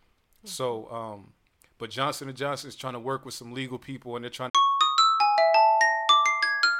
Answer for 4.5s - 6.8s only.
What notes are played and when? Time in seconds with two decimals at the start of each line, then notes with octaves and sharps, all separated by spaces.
4.55 C#6
4.81 D#6
4.98 E6
5.20 G#5
5.38 E5
5.54 A5
5.81 A#6
6.09 D6
6.26 C7
6.43 G#6
6.63 F6